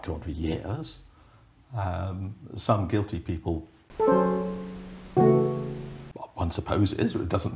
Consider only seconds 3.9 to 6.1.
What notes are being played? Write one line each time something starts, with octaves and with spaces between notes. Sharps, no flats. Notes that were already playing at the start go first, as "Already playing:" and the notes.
A4
F#3 C#4 C5
C#3 E3 A3 F#4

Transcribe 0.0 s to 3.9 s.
go on for years. Um, some guilty people,